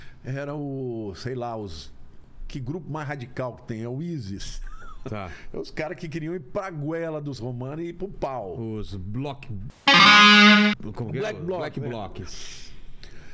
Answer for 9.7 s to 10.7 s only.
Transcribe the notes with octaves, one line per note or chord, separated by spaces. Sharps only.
C#4
F3
G3
G#3